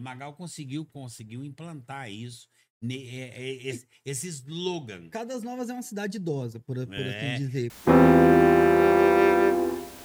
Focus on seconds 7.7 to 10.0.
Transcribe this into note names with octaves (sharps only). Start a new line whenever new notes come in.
E2 E3 G3 C4 F4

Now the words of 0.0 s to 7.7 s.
O Magal conseguiu, conseguiu implantar isso, esse, esse slogan. Caldas Novas é uma cidade idosa, por, por É, assim dizer.